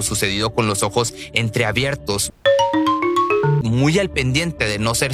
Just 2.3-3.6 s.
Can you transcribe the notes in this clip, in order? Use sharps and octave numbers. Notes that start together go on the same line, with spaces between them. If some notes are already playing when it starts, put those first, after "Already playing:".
C#5
A#5
D#4
C6
F4
C#6
G#4
D3